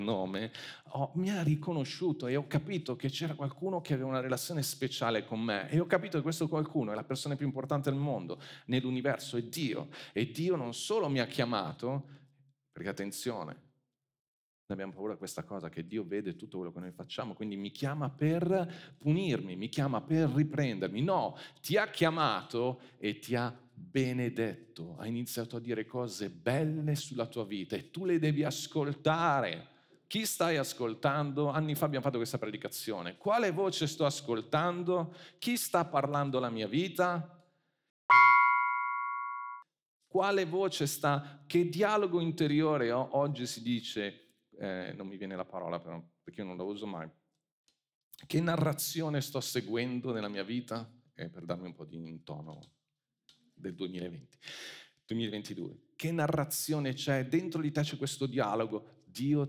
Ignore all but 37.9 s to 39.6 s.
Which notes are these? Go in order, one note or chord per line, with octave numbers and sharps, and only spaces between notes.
B5 C#6 F6 C7 C#7